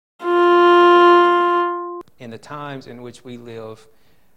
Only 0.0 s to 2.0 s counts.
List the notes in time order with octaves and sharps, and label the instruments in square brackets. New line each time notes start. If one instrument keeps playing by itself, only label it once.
[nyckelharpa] F4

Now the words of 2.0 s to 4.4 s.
in the times in which we live